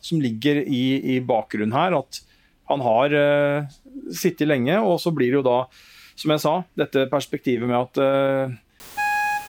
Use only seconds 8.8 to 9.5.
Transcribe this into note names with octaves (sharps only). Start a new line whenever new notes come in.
G#5